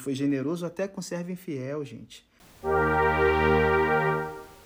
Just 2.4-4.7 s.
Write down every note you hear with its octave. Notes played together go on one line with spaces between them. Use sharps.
D#2 G4 A#4